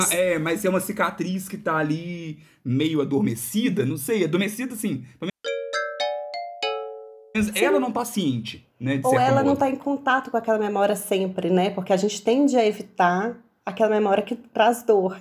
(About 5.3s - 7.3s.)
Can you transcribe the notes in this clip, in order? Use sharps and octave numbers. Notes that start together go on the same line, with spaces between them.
A#4 C#5 D7
D5 E6 G6 G#6 C7
D5 F#5 G#5 G7
F5
A4 C#5 F#5 G#5 E6 D#7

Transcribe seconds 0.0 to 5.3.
disso. é, mas é uma cicatriz que tá ali meio adormecida, não sei, adormecida assim, pelo